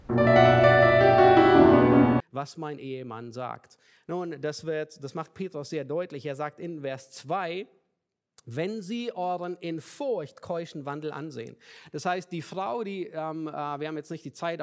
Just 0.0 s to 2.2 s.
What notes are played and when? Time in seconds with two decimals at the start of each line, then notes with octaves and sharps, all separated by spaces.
0.09 B1 A#2
0.18 D5
0.27 E5
0.36 F#5
0.45 E5
0.64 D5
0.82 E5
1.01 G4
1.18 F#4
1.37 E4
1.55 F#1 E2 B2 D4
1.73 B3
1.92 C#4